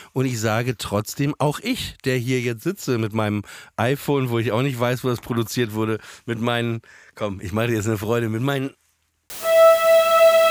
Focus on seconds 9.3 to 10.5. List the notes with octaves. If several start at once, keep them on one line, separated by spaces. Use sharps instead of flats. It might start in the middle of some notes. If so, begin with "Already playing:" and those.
E5